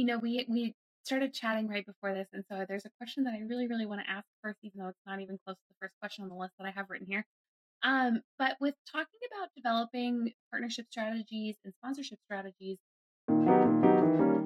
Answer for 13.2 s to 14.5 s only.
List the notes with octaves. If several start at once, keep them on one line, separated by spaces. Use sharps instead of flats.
A#2 D#3
F#3 B3 D#4 G4
A#2 D#3
F#3 B3 D#4 G4
D#3 E3
G3 A#3 C#4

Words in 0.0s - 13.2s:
you know we we started chatting right before this, and so there's a question that I really really want to ask first, even though it's not even close to the first question on the list that I have written here. Um, but with talking about developing partnership strategies and sponsorship strategies,